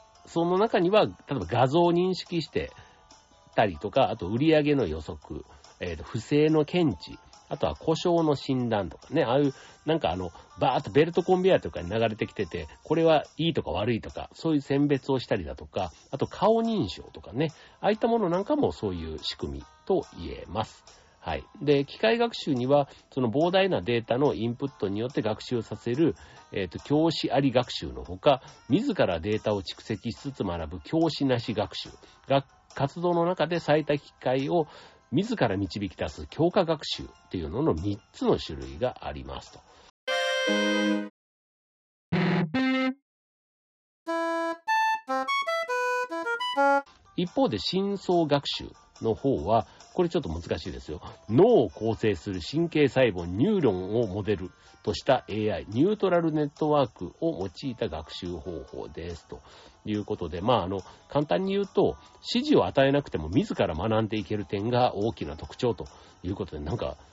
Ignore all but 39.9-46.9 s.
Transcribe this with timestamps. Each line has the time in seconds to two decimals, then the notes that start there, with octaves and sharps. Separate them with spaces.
40.08 C5 D5 F5 A#6
40.46 G#3 D#4 B4
42.13 E3 F#3
42.55 C4 C5
44.08 E4
44.68 A5
45.09 C4
45.28 C#6
45.47 E5
45.69 B4
46.11 E4
46.25 A#4
46.40 B5
46.57 C#4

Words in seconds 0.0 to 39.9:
その中には、例えば画像を認識してたりとか、あと売り上げの予測、えっ、ー、と、不正の検知、あとは故障の診断とかね、ああいう、なんかあの、バーっとベルトコンベヤーとかに流れてきてて、これはいいとか悪いとか、そういう選別をしたりだとか、あと顔認証とかね、ああいったものなんかもそういう仕組みと言えます。はい。で、機械学習には、その膨大なデータのインプットによって学習させる、えっ、ー、と、教師あり学習のほか、自らデータを蓄積しつつ学ぶ教師なし学習。が、活動の中で最多機会を 自ら導き出す強化学習っていうのの3つの種類がありますと。